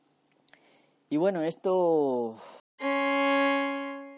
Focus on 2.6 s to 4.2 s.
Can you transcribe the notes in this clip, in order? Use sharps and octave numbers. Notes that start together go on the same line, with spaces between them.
C#4 C6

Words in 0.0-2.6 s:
Y bueno, esto